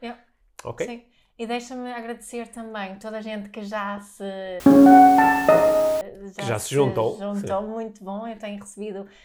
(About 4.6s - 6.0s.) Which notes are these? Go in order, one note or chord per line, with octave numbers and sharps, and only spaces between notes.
C#4
F#5
A5
D#5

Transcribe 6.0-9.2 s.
já já se juntou. juntou. Muito bom. Eu tenho recebido